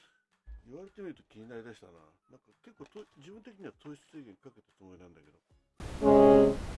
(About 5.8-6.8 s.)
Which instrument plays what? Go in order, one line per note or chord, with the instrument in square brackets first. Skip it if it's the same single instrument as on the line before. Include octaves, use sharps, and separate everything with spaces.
[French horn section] C3 G#3 C#4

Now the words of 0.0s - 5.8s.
言われてみると気になりだしたな。なんか結構と自分的には糖質制限かけたつもりなんだけど。